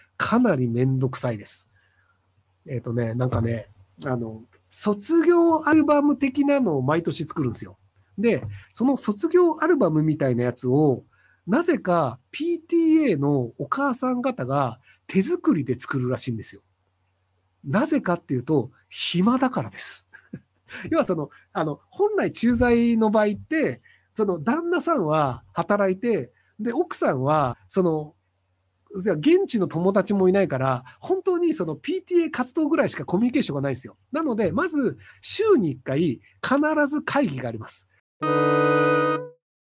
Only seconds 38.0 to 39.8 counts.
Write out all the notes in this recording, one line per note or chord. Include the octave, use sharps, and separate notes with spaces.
D3 D#4 B4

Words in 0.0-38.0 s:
かなりめんどくさいです。えっ、とね、なんかね、あの、卒業アルバム的なのを毎年作るんですよ。で、その卒業アルバムみたいなやつを、なぜか PTA のお母さん方が手作りで作るらしいんですよ。なぜかっていうと、暇だからです。要はその、あの、本来駐在の場合って、その旦那さんは働いて、で、奥さんは、その、現地の友達もいないから、本当にその PTA 活動ぐらいしかコミュニケーションがないんですよ。なので、まず、週に1回、必ず会議があります。